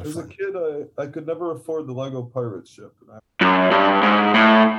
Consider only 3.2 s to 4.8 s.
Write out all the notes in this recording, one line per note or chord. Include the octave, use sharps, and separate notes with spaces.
F#2
G2
G#2
A2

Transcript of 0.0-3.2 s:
of As fun. a kid, I, I could never afford the Lego pirate ship, and I